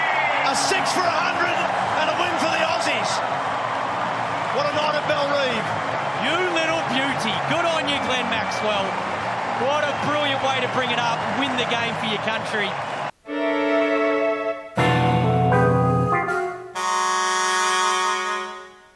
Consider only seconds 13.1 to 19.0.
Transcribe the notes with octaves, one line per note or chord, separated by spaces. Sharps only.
D4 A4 A#4 C#5 E5
F2 B2 E3 D4 F4 A#4 F#5
A3
D2 G#4 B4 G5
F4 G4
F#4 F5
F#3 G#3